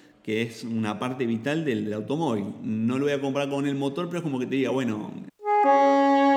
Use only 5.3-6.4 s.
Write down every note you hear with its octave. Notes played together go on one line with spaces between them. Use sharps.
G#4
C#4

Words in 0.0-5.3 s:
que es una parte vital del, automóvil. No lo voy a comprar con el motor, pero es como que te diga, bueno,